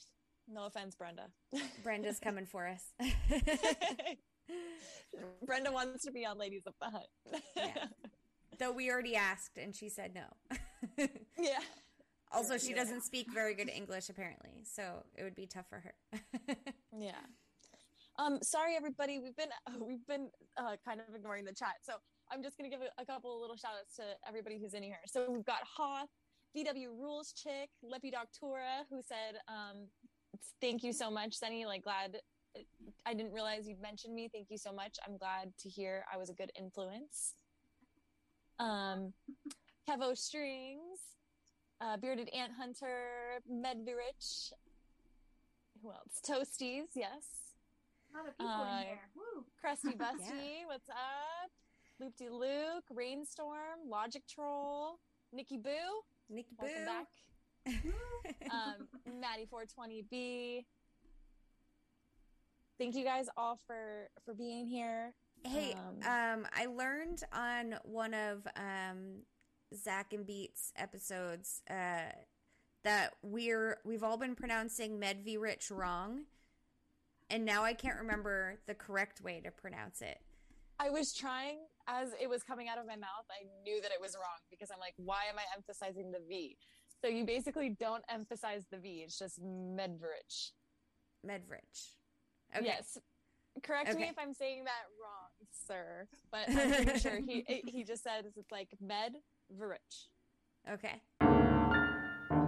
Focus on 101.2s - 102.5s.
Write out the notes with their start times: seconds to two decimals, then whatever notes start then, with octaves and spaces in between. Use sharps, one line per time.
101.21 D2 G#2 C#3 A#3
101.71 F6 A6
102.30 D#2 D3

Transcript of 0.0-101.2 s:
No offense, Brenda. Brenda's coming for us. Brenda wants to be on Ladies of the Hunt. Yeah. Though we already asked and she said no. yeah. also, she doesn't speak very good English apparently, so it would be tough for her. Yeah. Um, sorry everybody, we've been we've been uh, kind of ignoring the chat, so I'm just gonna give a, a couple of little shout outs to everybody who's in here. So we've got Hoth, VW Rules Chick, Leppy Doctora, who said, um, "Thank you so much, Sunny. Like glad I didn't realize you'd mentioned me. Thank you so much. I'm glad to hear I was a good influence." Um, Kevo Strings, uh, Bearded Ant Hunter, Medvirich. Who else? Toasties, yes. A lot of people Uh, in here. Woo. Crusty Busty, what's up? Loop De Luke, Rainstorm, Logic Troll, Nikki Boo, Nikki welcome Boo. back. Um, Maddie420B. Thank you guys all for for being here. Hey, Um, um, I learned on one of um, Zach and Beats episodes uh, that we're we've all been pronouncing Medvi Rich wrong, and now I can't remember the correct way to pronounce it. I was trying as it was coming out of my mouth. I knew that it was wrong because I'm like, why am I emphasizing the V? So you basically don't emphasize the V. It's just Medvirich. Medvrich. Okay. Yes. Correct me if I'm saying that wrong, sir. But I'm pretty sure he he just says it's like med virich Okay.